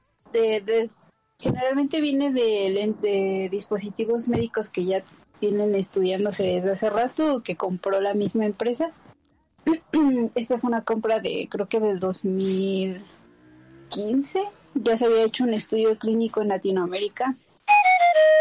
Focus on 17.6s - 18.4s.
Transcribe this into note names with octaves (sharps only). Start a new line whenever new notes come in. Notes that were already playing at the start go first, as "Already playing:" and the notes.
G#5
F#5
F5
D#5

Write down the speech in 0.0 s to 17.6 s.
de, de- generalmente viene de, de dispositivos médicos que ya vienen estudiándose desde hace rato que compró la misma empresa. Esta fue una compra de creo que del 2015, ya se había hecho un estudio clínico en Latinoamérica